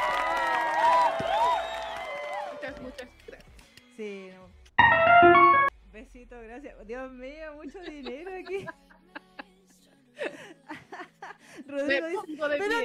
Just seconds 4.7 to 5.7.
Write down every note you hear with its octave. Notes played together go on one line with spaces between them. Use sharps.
A#5
E5
F5
F4
C#6
C#5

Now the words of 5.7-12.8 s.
besito, gracias. Dios mío, mucho dinero aquí. Rodrigo Me dice, pero pie.